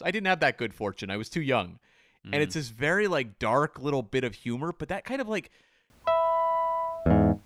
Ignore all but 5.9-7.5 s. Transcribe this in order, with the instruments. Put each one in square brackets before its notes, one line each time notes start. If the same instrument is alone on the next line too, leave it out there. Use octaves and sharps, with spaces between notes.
[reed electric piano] E5 [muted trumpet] B5
[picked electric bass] E2 G#2